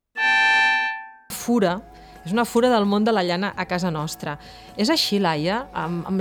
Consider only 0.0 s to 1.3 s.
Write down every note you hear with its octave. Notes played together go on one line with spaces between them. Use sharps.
G5 A5